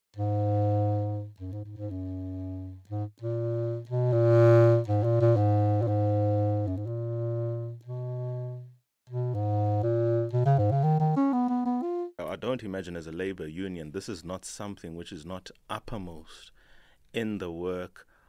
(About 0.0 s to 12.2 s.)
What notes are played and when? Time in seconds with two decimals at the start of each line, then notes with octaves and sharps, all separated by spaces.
0.17 G#2
1.40 F#2
1.52 G#2
1.65 G#2
1.77 G#2
1.90 F#2
2.89 G#2
3.22 A#2
3.89 B2
4.13 A#2
4.88 G#2
5.04 A#2
5.21 A#2
5.37 G#2
5.82 A#2
5.87 G#2
6.67 F#2
6.77 G#2
6.87 A#2
7.85 B2
9.10 B2
9.35 G#2
9.83 A#2
10.33 B2
10.45 C#3
10.58 G#2
10.71 C#3
10.84 D#3
11.00 D#3
11.16 C#4
11.33 B3
11.49 B3
11.65 B3
11.82 F4